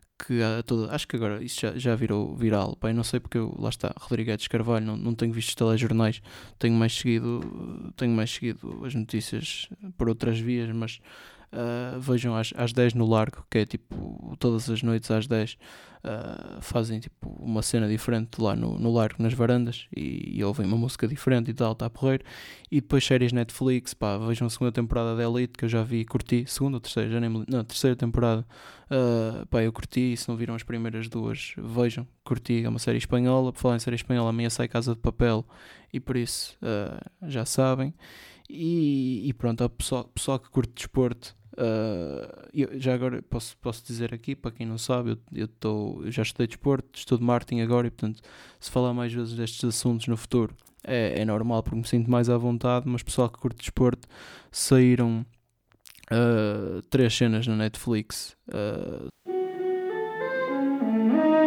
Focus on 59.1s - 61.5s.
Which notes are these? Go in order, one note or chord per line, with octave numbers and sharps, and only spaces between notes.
F#4
F#4
A4
C5
C#4
A3
D#4